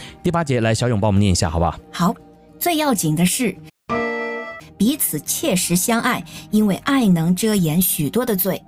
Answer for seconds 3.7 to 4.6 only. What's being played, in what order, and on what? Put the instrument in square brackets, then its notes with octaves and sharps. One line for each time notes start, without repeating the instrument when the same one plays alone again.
[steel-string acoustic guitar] A#3 D4 [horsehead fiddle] E5 [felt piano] D6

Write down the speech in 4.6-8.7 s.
彼此切实相爱，因为爱能遮掩许多的罪。